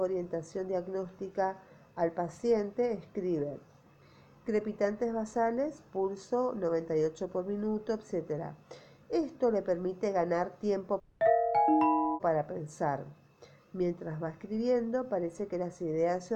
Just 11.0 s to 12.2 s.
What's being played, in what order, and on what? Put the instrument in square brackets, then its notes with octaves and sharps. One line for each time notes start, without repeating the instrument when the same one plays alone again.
[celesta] E5
A#4 F5
G#5
D#4
B5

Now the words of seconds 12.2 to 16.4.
para pensar. Mientras va escribiendo, parece que las ideas se